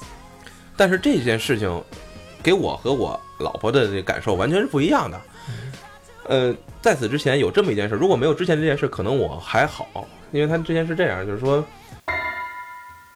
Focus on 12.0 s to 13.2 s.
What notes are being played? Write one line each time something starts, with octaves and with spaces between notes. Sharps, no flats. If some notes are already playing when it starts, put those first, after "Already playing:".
B5 F6 A6 A#6 C7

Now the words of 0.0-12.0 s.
但是这件事情给我和我老婆的这感受完全是不一样的。呃，在此之前有这么一件事，如果没有之前这件事，可能我还好，因为他之前是这样，就是说，